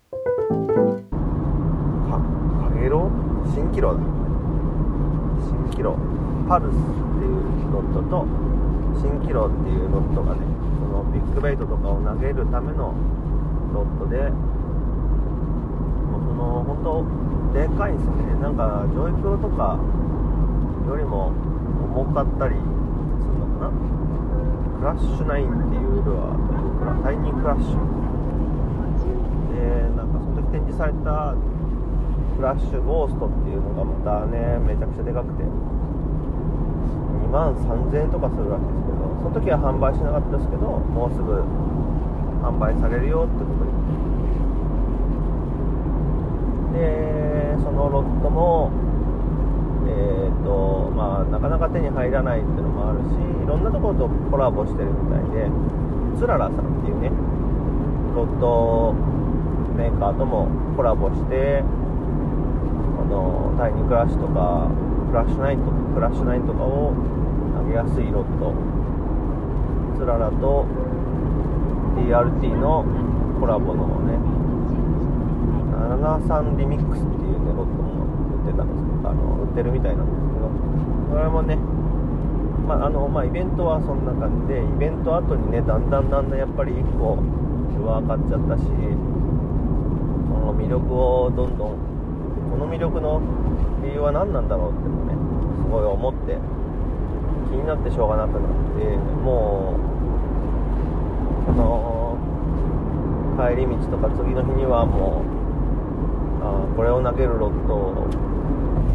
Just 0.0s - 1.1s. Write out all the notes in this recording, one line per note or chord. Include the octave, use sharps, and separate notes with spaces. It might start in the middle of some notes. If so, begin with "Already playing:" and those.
C5
B4
A4
A1 G4
A4
A2 G3 B3 B4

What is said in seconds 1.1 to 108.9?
かかげろ？う蜃気楼だ。蜃気楼パルスっていうロッドと蜃気楼っていうロッドがねそのビッグベイトとかを投げるためのロッドで。もうその本当でかいんですよね。なんかジョイプロとかよりも重かったりするのかな。クラッシュナインっていうルアータイニークラッシュ。でなんかその時展示されたフラッシュゴーストっていうのがまたねめちゃくちゃでかくて。2万3000円とかするらしいですけどその時は販売しなかったですけどもうすぐ 販売されるよってことでそのロットもえーとまあ、なかなか手に入らないっていうのもあるしいろんなところとコラボしてるみたいでつららさんっていうねロットメーカーともコラボしてこのタイニークラッシュとかクラッシュナインとかクラッシュナインとかを上げやすいロットつららと DRT の コラボのね 73リミックスっていうねロットも 売ってたんですけどあの売ってるみたいなんですけどこれもね まあのまあ、イベントはそんな感じでイベント後にねだんだんだんだんやっぱり1個分かっちゃったしそ の魅力をどんどんこの魅力の理由は何なんだろうってのねすごい思って気になってしょうがなくなってもうその帰り道とか次の日にはもうあこれを投げるロット。を